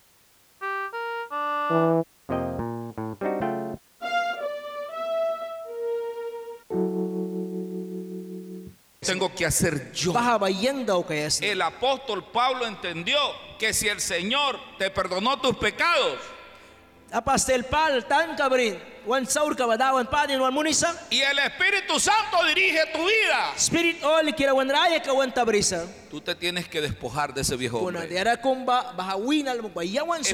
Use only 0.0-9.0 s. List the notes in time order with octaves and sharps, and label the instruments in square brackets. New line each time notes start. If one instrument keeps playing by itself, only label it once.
[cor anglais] G4
A#4
D4
[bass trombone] E3
[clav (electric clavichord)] F2 C3 F3 A#3 D#5 G5
A#2
A2
G3 C4 D4 D#4 F#4
C#3 F#3 A3 F4 F#5 G5
[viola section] F5
D5
E5
A#4
[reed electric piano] F#3 E4 F#4 A4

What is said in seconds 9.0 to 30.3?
tengo que hacer yo. El apóstol Pablo entendió que si el Señor te perdonó tus pecados Apastel pal tan kabrin wan saur ka ba dawan padin wan munisa? y el Espíritu Santo dirige tu vida, Spirit all kira wan raya ka wan tabrisa. tú te tienes que despojar de ese viejo hombre. Es